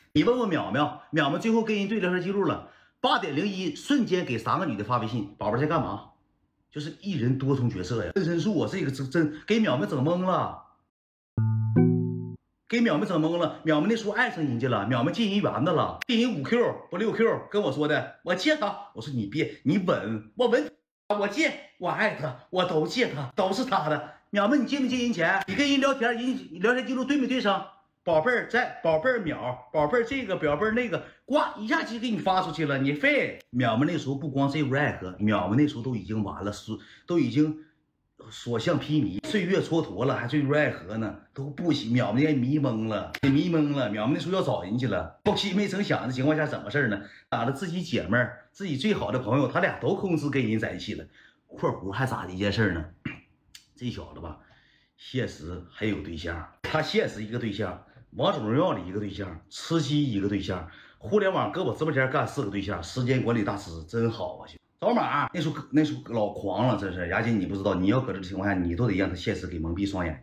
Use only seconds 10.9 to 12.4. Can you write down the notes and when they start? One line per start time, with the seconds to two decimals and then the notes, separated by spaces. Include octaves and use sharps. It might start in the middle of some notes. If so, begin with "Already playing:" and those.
11.38 A2
11.76 E3 B3 F#4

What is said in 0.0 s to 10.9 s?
你问问淼淼，淼淼最后跟人对聊天记录了，八点零一瞬间给三个女的发微信，宝宝在干嘛？就是一人多重角色呀，分身术啊，这个真真给淼淼整懵了，